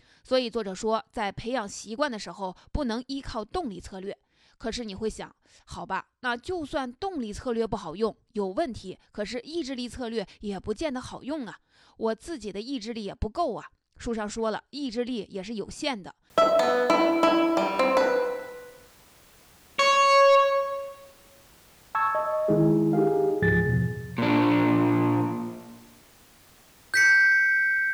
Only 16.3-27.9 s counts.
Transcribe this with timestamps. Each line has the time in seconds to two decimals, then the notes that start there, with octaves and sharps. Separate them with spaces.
16.38 E5
16.59 B3
16.90 E4
17.23 E4
17.57 G3
17.79 C4
17.97 B4
19.79 C#5
21.95 A5 C#6 E6 G#6
22.15 D#5
22.48 D#3 G#3 D#4 E4 G#4
22.93 D#4 G4 G#4 F5
23.42 C#2 G#2 F3 G#4 A6
23.66 E2 B2
24.18 A#2 D4
26.94 G6 B6 C#7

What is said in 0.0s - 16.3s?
所以作者说，在培养习惯的时候，不能依靠动力策略。可是你会想，好吧，那就算动力策略不好用，有问题，可是意志力策略也不见得好用啊。我自己的意志力也不够啊。书上说了，意志力也是有限的，